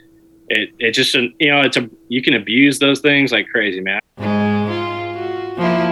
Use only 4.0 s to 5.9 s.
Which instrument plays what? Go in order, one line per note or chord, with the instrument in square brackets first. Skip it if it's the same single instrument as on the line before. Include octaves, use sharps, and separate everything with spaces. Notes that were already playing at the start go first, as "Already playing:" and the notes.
[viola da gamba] G#2 G#3
F4
F#4
F3 A#3 E4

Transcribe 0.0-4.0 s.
it it just you know it's a you can abuse those things like crazy man.